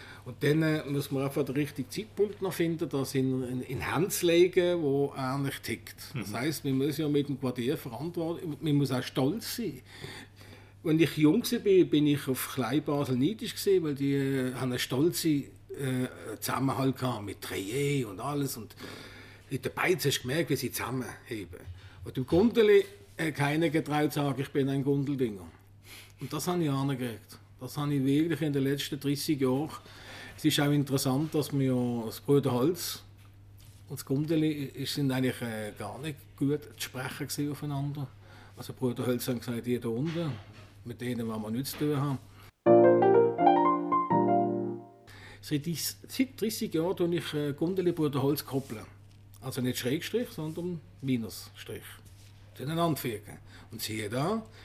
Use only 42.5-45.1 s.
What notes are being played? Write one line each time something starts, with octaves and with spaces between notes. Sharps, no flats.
A#2 F3 A#3 D4 D5
C5
G4
A#4
F3 D4 F5
G5
A#5
C6
C6
A#2 G3 D4 A#5
F5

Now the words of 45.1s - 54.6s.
Seit, seit 30 Jahren tue ich äh, Gundeli Bruderholz koppeln. Also nicht Schrägstrich, sondern Minusstrich. Zueinander fügen. Und siehe da,